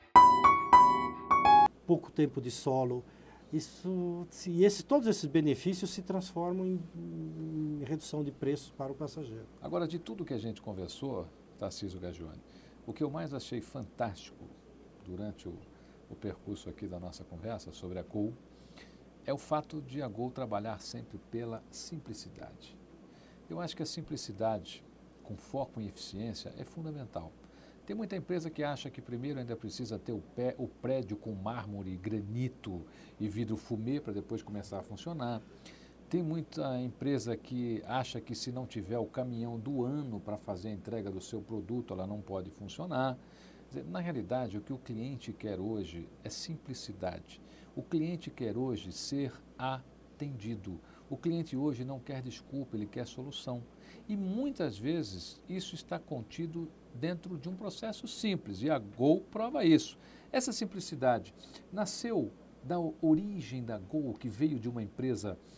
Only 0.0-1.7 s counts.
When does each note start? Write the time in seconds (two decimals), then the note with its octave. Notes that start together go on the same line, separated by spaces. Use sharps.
0.16 B5
0.44 C#6
0.73 B5
1.31 C#6
1.45 G#5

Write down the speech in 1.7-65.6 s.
pouco tempo de solo. Isso, e esse, todos esses benefícios se transformam em, em, redução de preços para o passageiro. Agora, de tudo que a gente conversou, Tarcísio Gagione, o que eu mais achei fantástico durante o, o percurso aqui da nossa conversa sobre a Gol é o fato de a Gol trabalhar sempre pela simplicidade. Eu acho que a simplicidade, com foco em eficiência, é fundamental. Tem muita empresa que acha que primeiro ainda precisa ter o, pé, o prédio com mármore, granito e vidro fumê para depois começar a funcionar. Tem muita empresa que acha que se não tiver o caminhão do ano para fazer a entrega do seu produto, ela não pode funcionar. Na realidade, o que o cliente quer hoje é simplicidade. O cliente quer hoje ser atendido. O cliente hoje não quer desculpa, ele quer solução. E muitas vezes isso está contido dentro de um processo simples, e a Gol prova isso. Essa simplicidade nasceu da origem da Gol, que veio de uma empresa